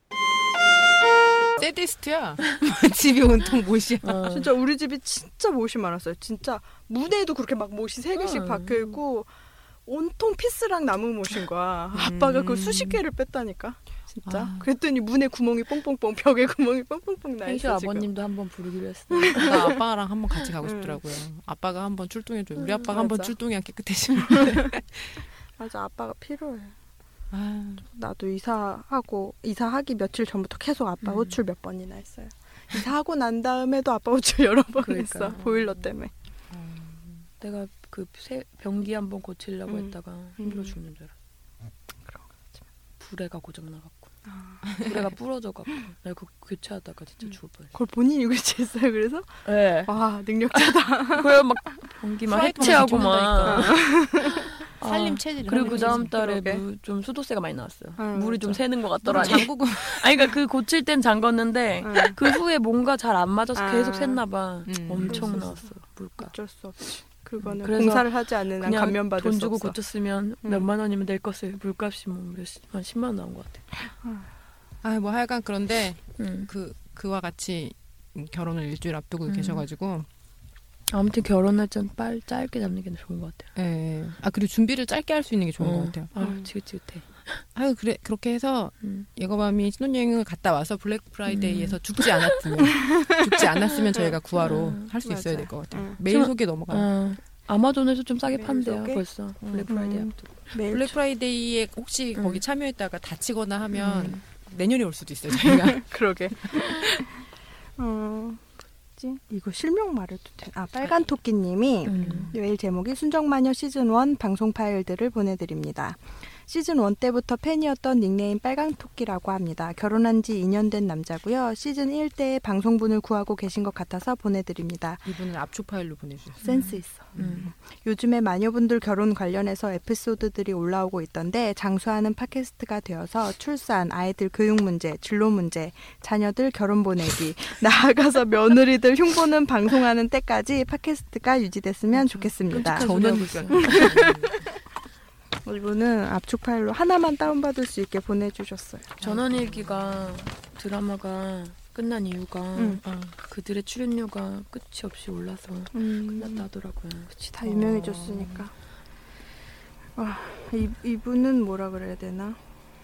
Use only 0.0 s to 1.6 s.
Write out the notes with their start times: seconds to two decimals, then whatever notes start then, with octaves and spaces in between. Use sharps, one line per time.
0.14 C6
0.57 F5
1.02 A#4